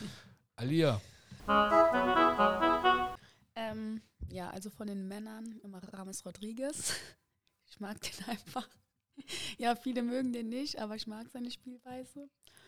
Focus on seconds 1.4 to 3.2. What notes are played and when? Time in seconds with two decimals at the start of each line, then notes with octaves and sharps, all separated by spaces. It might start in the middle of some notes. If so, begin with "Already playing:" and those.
1.48 G#3 C#4
1.71 E4 G#4 E5
1.93 F#3 B3
2.06 F#4
2.16 B3 E4
2.18 G#4
2.38 F#3 G#3
2.61 B3 E4
2.65 G#4
2.83 B3 F#4